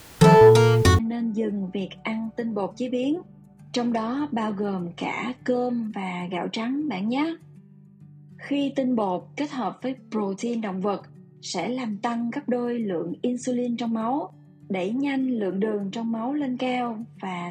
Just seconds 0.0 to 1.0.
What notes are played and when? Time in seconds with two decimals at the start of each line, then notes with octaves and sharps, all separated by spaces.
0.21 D#3 F3 G3 E4 A4
0.41 A#2
0.55 A#3
0.85 F2 G#2 F#4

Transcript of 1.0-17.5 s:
nên dừng việc ăn tinh bột chế biến. Trong đó bao gồm cả cơm và gạo trắng bạn nhé. Khi tinh bột kết hợp với protein động vật, sẽ làm tăng gấp đôi lượng insulin trong máu, đẩy nhanh lượng đường trong máu lên cao và